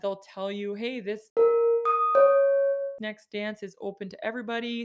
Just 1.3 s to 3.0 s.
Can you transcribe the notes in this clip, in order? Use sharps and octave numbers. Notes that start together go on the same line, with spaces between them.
A#4
D#6
C#5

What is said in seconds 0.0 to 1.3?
they'll tell you, hey, this